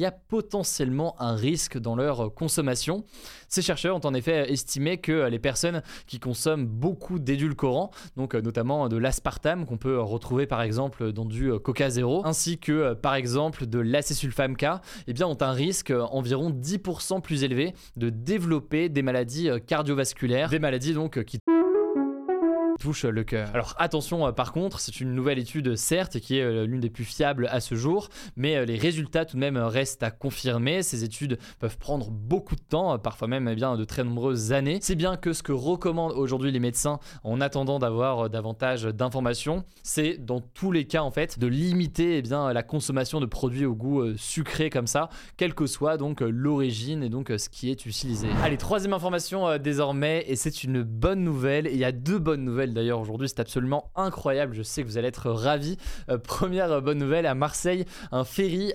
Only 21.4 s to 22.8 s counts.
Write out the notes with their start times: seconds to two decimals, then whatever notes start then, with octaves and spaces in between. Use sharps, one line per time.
21.47 E4
21.62 F#4
21.74 G#4
21.95 C#4
22.28 F#4
22.42 E4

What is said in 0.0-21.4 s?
y a potentiellement un risque dans leur consommation. Ces chercheurs ont en effet estimé que les personnes qui consomment beaucoup d'édulcorants, donc notamment de l'aspartame qu'on peut retrouver par exemple dans du Coca Zéro, ainsi que par exemple de l'acésulfame K, eh bien ont un risque environ 10% plus élevé de développer des maladies euh, cardiovasculaires, des maladies donc euh, qui